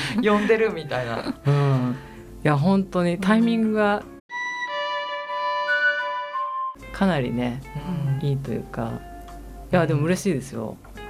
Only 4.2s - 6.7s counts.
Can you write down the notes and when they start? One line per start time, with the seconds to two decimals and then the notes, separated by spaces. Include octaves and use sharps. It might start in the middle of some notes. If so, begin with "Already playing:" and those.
4.31 B5 B6
4.70 D5
5.28 D5 B5
5.67 F#6
5.99 B5
6.33 C6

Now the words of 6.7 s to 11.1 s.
かなりね、うん、いいというかいやでも嬉しいですよ。